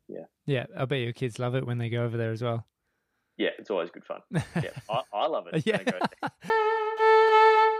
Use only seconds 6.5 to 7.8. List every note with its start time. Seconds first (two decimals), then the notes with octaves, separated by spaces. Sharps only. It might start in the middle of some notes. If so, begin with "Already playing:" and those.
Already playing: A4
6.99 A4
7.31 A4